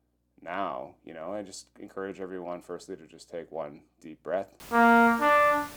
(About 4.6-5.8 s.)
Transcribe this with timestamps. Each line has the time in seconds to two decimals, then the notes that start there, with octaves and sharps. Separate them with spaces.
4.72 A#3
5.21 D4